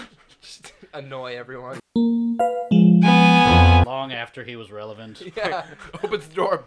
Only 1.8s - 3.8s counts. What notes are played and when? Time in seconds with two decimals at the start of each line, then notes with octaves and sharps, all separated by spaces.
1.96 A#3
2.39 B4 F5
2.71 F3 G#3
3.03 B3 G#5
3.44 F2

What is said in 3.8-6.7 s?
Long after he was relevant. Yeah, opens the door.